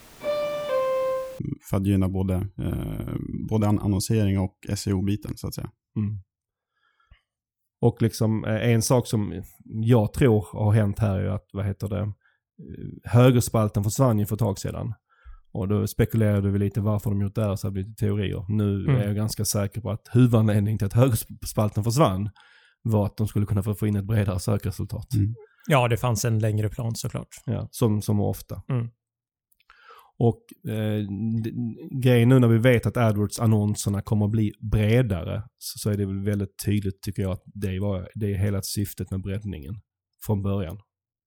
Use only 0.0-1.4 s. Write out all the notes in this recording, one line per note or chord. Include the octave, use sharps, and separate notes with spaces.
D5
C5